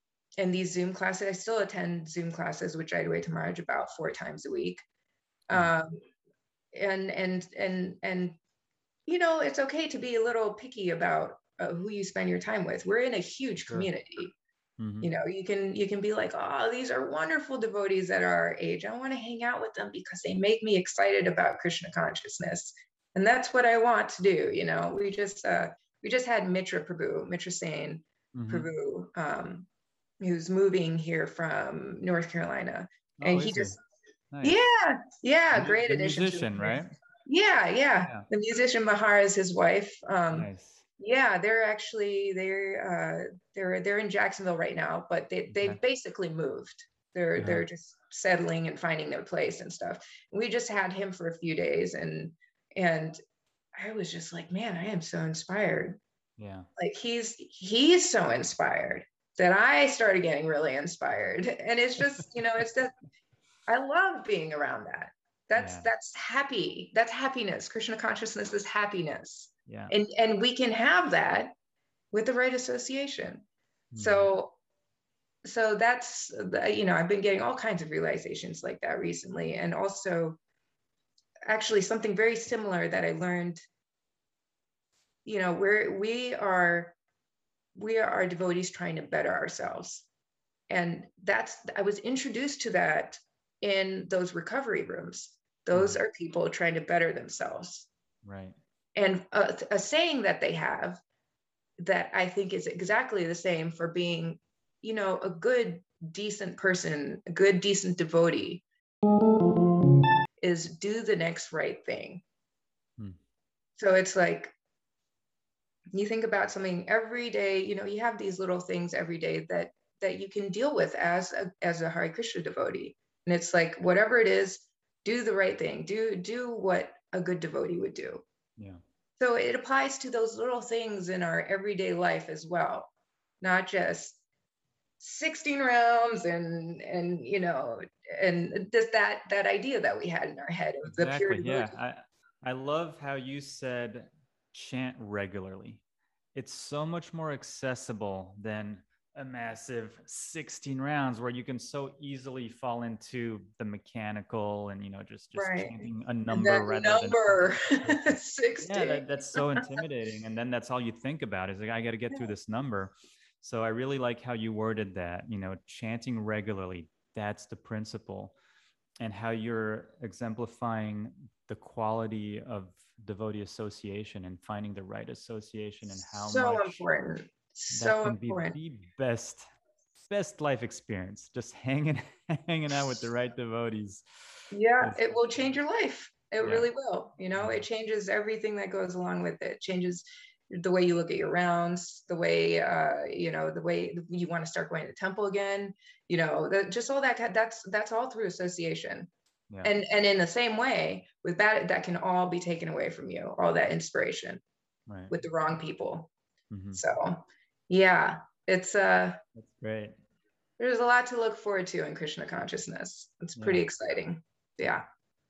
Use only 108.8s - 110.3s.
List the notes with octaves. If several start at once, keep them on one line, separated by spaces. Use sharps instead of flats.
G#3
A3
F3
F3
C#3
A5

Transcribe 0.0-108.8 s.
and these Zoom classes, I still attend Zoom classes, which I do to Maharaj about four times a week. Mm-hmm. Um, and and and and you know, it's okay to be a little picky about uh, who you spend your time with. We're in a huge sure. community. Mm-hmm. You know, you can you can be like, oh, these are wonderful devotees at our age. I want to hang out with them because they make me excited about Krishna consciousness, and that's what I want to do. You know, we just uh, we just had Mitra Prabhu, Mitra Sane, mm-hmm. Prabhu, um, who's moving here from North Carolina, oh, and he just nice. yeah yeah great addition. Musician, right? Yeah, yeah, yeah, The musician Bahar is his wife. Um, nice. Yeah, they're actually they're uh, they're they're in Jacksonville right now, but they they've okay. basically moved. They're uh-huh. they're just settling and finding their place and stuff. we just had him for a few days, and and I was just like, man, I am so inspired. Yeah, like he's he's so inspired that I started getting really inspired, and it's just you know it's just I love being around that. That's yeah. that's happy. That's happiness. Krishna consciousness is happiness. Yeah. And and we can have that with the right association. Mm. So so that's you know I've been getting all kinds of realizations like that recently, and also actually something very similar that I learned. You know, we're we are we are devotees trying to better ourselves, and that's I was introduced to that in those recovery rooms those mm-hmm. are people trying to better themselves. Right. And a, a saying that they have that I think is exactly the same for being, you know, a good, decent person, a good, decent devotee